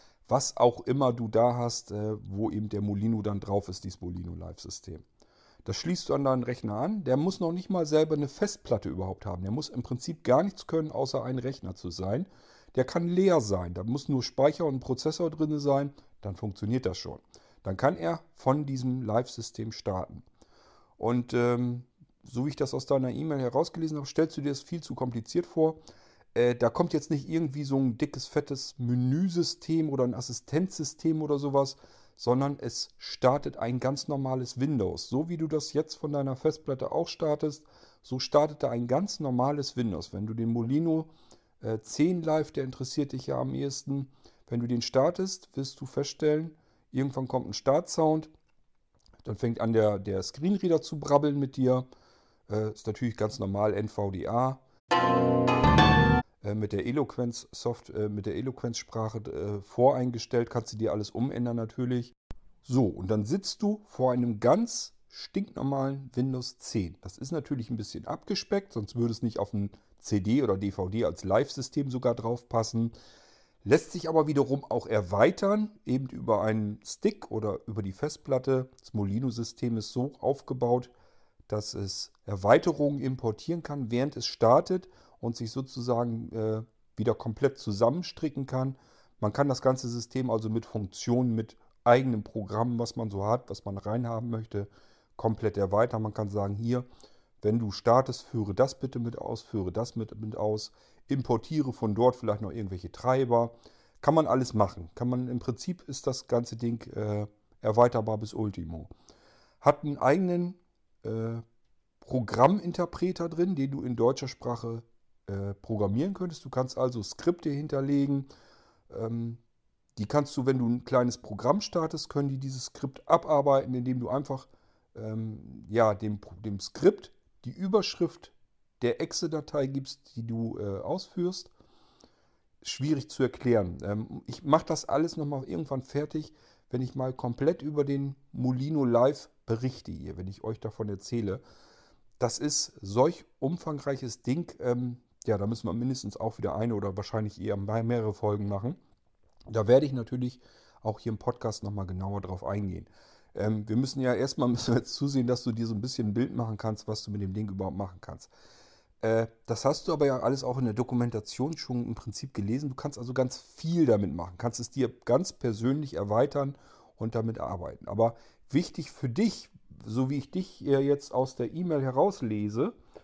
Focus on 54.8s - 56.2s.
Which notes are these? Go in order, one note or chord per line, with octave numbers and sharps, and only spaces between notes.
F#2 B2 F3 C4
D3 G#4
D#1 D2 D4 C5
F#4 A5
B3 A#4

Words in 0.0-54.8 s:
was auch immer du da hast, äh, wo eben der Molino dann drauf ist, dieses Molino Live-System. Das schließt du an deinen Rechner an. Der muss noch nicht mal selber eine Festplatte überhaupt haben. Der muss im Prinzip gar nichts können, außer ein Rechner zu sein. Der kann leer sein. Da muss nur Speicher und Prozessor drin sein. Dann funktioniert das schon. Dann kann er von diesem Live-System starten. Und ähm, so wie ich das aus deiner E-Mail herausgelesen habe, stellst du dir das viel zu kompliziert vor. Äh, da kommt jetzt nicht irgendwie so ein dickes, fettes Menüsystem oder ein Assistenzsystem oder sowas, sondern es startet ein ganz normales Windows. So wie du das jetzt von deiner Festplatte auch startest, so startet da ein ganz normales Windows. Wenn du den Molino äh, 10 Live, der interessiert dich ja am ehesten, wenn du den startest, wirst du feststellen, irgendwann kommt ein Startsound, dann fängt an der, der Screenreader zu brabbeln mit dir äh, ist natürlich ganz normal NVDA